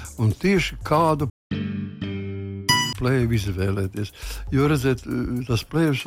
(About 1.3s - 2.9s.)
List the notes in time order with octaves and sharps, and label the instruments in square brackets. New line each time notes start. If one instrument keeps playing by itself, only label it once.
[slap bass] G2 D3 A3
G2 G3
[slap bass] A#2 D3 [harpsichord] B5